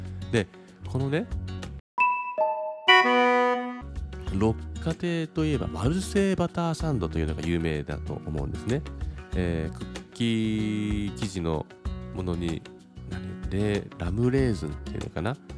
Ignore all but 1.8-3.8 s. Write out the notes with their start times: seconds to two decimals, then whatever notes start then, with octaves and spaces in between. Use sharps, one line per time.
1.98 B5 E7
2.38 D#5 A5
2.88 F#4 B5 B6 D7 F#7
3.04 B3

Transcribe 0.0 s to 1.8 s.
で、このね、